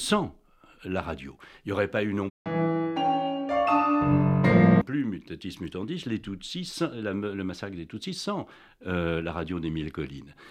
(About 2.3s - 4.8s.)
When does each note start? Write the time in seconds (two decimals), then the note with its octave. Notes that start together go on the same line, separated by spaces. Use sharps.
2.46 E3
2.96 C#4 G5 F7
3.49 D5 F5 C#6
3.67 D4 A5 D#6 E7
4.01 F#1
4.43 G1 A2 F3 A#3 A#6 C7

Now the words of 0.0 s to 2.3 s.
sans la radio. Il n'y aurait pas eu non